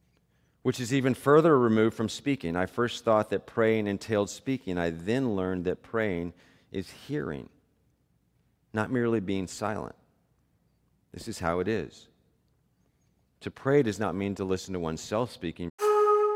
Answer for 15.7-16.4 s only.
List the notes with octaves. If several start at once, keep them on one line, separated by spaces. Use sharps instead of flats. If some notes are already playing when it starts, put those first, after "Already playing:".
G#4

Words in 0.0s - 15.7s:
which is even further removed from speaking. I first thought that praying entailed speaking. I then learned that praying is hearing, not merely being silent. This is how it is. To pray does not mean to listen to oneself speaking.